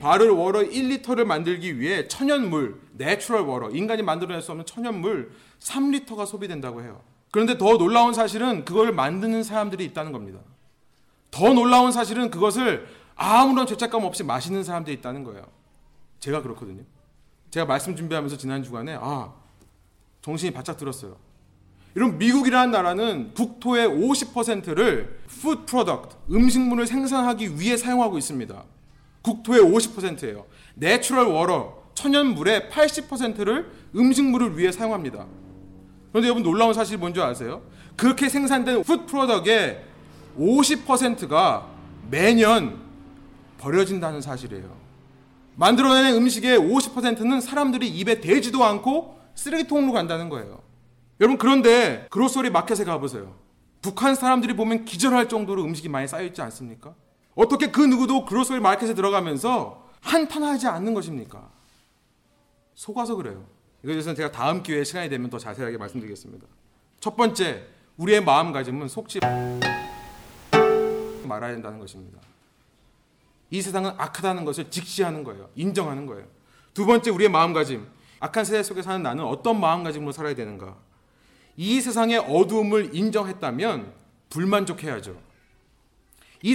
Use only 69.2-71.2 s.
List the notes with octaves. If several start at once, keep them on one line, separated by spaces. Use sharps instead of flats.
B2
G#5 A#5
A3 G4 A4 F#5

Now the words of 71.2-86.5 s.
말아야 된다는 것입니다. 이 세상은 악하다는 것을 직시하는 거예요. 인정하는 거예요. 두 번째, 우리의 마음가짐. 악한 세대 속에 사는 나는 어떤 마음가짐으로 살아야 되는가? 이 세상의 어두움을 인정했다면 불만족해야죠. 이